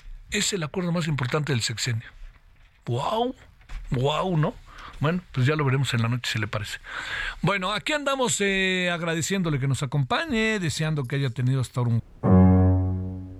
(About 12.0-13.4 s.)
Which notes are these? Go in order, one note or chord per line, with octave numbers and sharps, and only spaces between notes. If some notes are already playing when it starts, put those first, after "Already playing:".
F#2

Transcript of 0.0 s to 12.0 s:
es el acuerdo más importante del sexenio. ¡Wow! ¡Wow! ¿No? Bueno, pues ya lo veremos en la noche si le parece. Bueno, aquí andamos eh, agradeciéndole que nos acompañe, deseando que haya tenido hasta ahora un